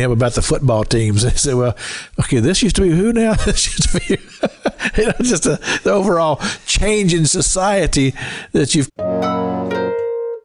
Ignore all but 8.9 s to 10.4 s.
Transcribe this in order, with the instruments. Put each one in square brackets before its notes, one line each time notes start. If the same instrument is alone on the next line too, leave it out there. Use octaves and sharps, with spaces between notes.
[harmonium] F#2 A#2 F#3 [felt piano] D#5
[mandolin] F#5 B5 E6
A#4 C5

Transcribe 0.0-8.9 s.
him about the football teams. They said, "Well, okay, this used to be who now? this used to be." You know, just a, the overall change in society that you've